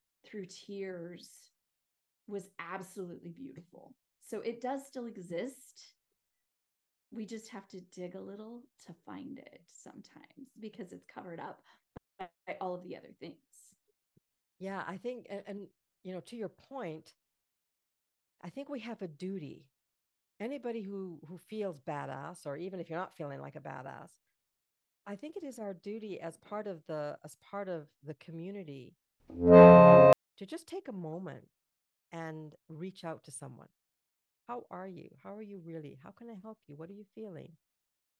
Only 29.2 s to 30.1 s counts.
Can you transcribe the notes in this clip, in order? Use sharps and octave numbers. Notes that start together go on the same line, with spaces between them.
F2
F3 C5 D#5
C#3
F2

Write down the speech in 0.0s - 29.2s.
through tears was absolutely beautiful so it does still exist we just have to dig a little to find it sometimes because it's covered up by all of the other things. Yeah, I think, and, and, you know, to your point, I think we have a duty. Anybody who who feels badass, or even if you're not feeling like a badass, I think it is our duty as part of the as part of the community